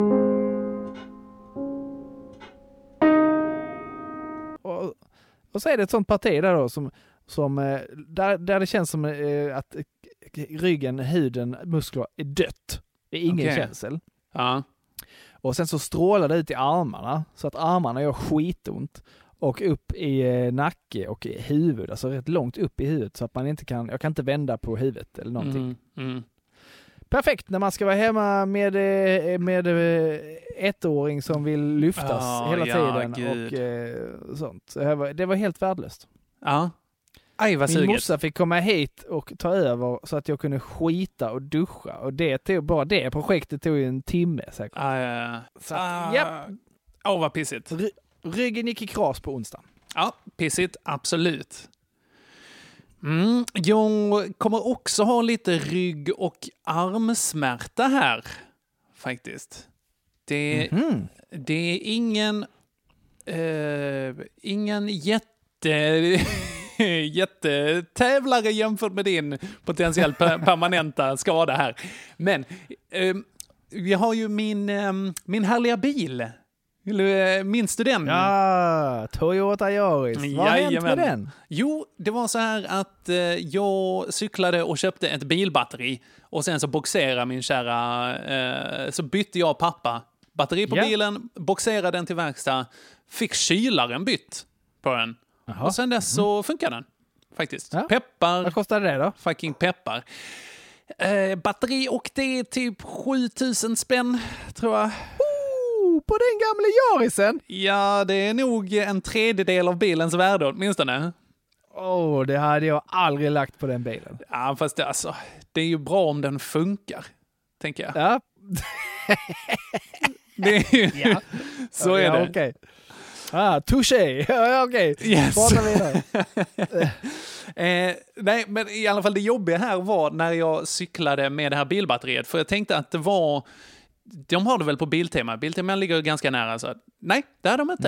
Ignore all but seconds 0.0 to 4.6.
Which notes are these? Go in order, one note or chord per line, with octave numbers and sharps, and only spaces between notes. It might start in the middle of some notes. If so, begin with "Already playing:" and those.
Already playing: G#3
C4
C#4
D#4